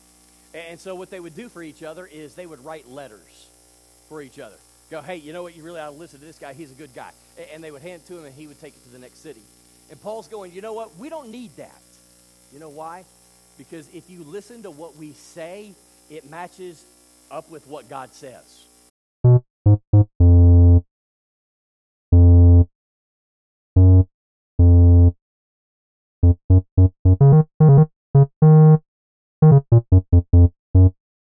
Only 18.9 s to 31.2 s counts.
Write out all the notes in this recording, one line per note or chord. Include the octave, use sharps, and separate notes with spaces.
B2
G#2
G#2
F2
F2
F#2
F2
F2
F#2
F#2
F#2
C#3
D#3
D#3
C#3
D#3
C#3
D#3
D#3
C#3
A#2
F#2
F2
F2
F#2